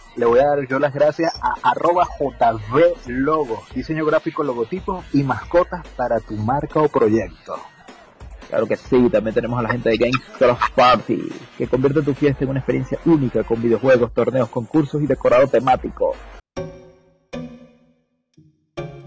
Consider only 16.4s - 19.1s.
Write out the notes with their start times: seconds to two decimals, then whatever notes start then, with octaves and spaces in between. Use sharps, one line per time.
16.57 C4 C#4 F#4 C5 G5 A#5
17.33 A#3 B3 B4 C5 D5
18.78 C#2 C#3 F4 D5 G5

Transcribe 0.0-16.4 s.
le voy a dar yo las gracias a arroba JV Logo, diseño gráfico, logotipo y mascotas para tu marca o proyecto. Claro que sí, también tenemos a la gente de Games Cross Party, que convierte tu fiesta en una experiencia única con videojuegos, torneos, concursos y decorado temático.